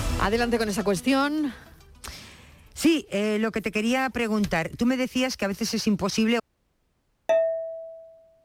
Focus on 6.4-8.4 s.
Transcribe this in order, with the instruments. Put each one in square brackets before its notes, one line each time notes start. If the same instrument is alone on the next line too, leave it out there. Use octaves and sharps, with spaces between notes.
[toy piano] E5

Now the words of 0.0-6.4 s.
Adelante con esa cuestión. Sí, eh, lo que te quería preguntar, tú me decías que a veces es imposible